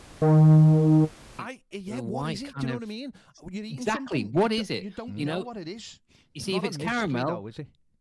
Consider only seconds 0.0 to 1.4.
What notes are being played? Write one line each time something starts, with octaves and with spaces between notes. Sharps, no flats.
D#3